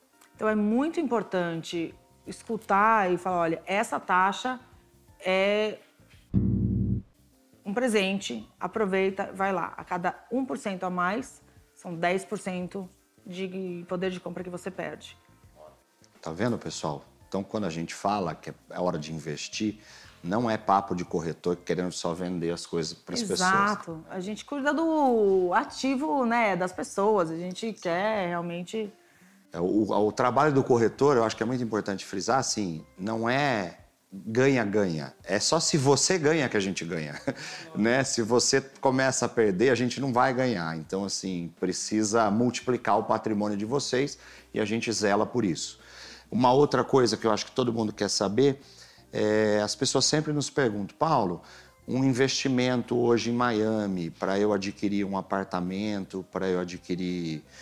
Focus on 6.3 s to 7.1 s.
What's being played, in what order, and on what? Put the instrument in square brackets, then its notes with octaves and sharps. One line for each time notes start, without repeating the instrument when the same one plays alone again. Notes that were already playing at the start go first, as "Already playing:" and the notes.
[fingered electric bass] B1 G2 A#2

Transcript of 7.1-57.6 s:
um presente, aproveita, vai lá. A cada 1% a mais, são 10% de poder de compra que você perde. Tá vendo, pessoal? Então, quando a gente fala que é hora de investir, não é papo de corretor querendo só vender as coisas para as pessoas. Exato. A gente cuida do ativo né, das pessoas. A gente quer realmente. É, o, o trabalho do corretor, eu acho que é muito importante frisar, assim, não é ganha-ganha. É só se você ganha que a gente ganha. né? Se você começa a perder, a gente não vai ganhar. Então, assim, precisa multiplicar o patrimônio de vocês e a gente zela por isso. Uma outra coisa que eu acho que todo mundo quer saber é, as pessoas sempre nos perguntam, Paulo, um investimento hoje em Miami para eu adquirir um apartamento, para eu adquirir